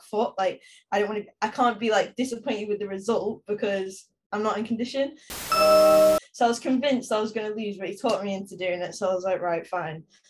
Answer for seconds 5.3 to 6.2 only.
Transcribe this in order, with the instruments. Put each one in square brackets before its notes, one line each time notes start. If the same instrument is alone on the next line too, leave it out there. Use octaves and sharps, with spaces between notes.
[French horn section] D#3 G3 D#5 [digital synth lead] E6